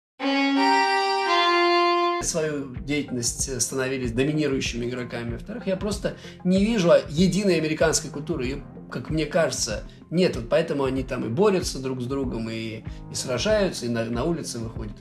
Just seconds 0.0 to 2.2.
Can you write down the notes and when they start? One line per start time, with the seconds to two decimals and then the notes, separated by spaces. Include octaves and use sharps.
0.20 C#4
0.57 G4 A#5
1.28 F4